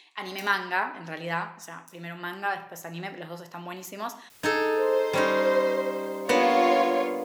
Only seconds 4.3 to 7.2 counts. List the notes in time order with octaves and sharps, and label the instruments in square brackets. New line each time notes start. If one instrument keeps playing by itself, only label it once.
[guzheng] D#4 G#4 A4
[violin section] C5
[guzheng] G3 C#4 D#4
[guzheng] A#3 B3 D4 [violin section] F4 C#5